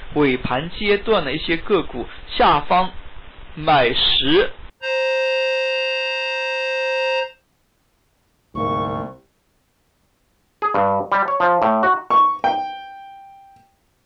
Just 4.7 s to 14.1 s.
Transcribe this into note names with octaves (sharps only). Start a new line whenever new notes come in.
C5 A#5
D1 C2 G#2 A#3 C#6
G#4
G2
G3
C#5
F3
A2
F#4
C#6
G5